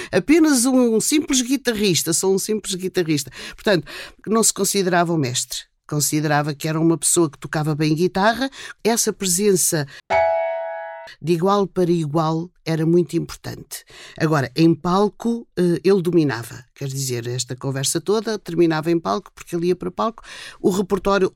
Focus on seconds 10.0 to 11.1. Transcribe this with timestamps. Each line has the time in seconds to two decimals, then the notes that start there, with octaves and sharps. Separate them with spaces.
10.10 E5 F#5 G#5 A#5 C#7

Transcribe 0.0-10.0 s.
apenas um, um simples guitarrista. Sou um simples guitarrista. Portanto, não se considerava um mestre considerava que era uma pessoa que tocava bem guitarra, essa presença